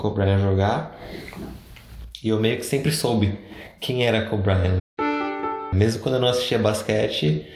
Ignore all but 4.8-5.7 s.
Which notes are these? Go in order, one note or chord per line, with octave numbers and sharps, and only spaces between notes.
D4 A4
G4
A4